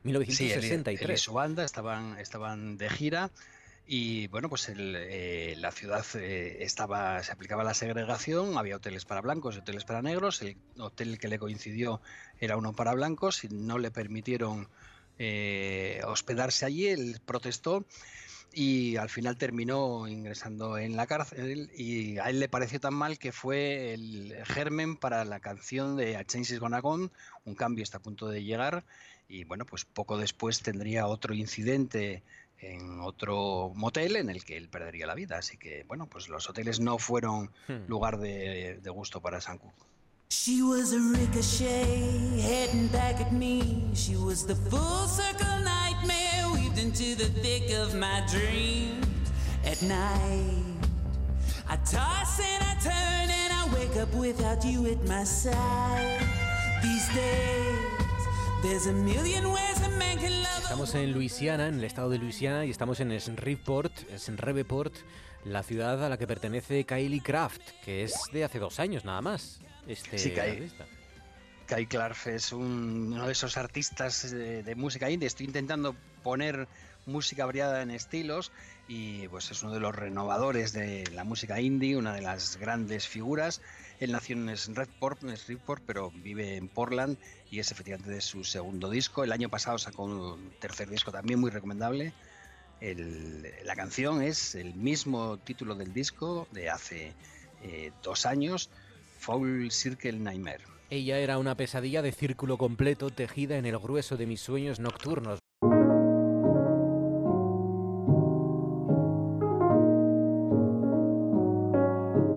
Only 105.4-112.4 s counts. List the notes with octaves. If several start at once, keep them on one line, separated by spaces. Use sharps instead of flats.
A#2 G#3 F4
D#4
C#4
D#4
F2 C#3 F3 G#3 D#4
C#4
D#4
G#2 F#3 F4
F2 C3 D#3 F#3
G#2 D#3 G#3 C#4
G#4
F#4
F4
A#2 G#3 D#4
A#2 G#3 C#4
C#4
D#4
G#2 F#3
C#4
C3 F3 G#3 D#4